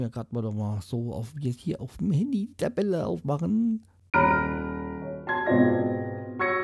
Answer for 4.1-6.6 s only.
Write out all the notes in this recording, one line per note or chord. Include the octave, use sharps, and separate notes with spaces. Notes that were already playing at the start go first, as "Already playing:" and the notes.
D#1 A#5 B5 F6 F#6 D7
C#5
A5 C6 G#6
G#2 B2 C4 F4 D5 A#6
C#6 E6 G#6 A#6 C#7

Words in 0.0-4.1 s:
mir gerade mal doch mal so auf, jetzt hier auf dem Handy die Tabelle aufmachen.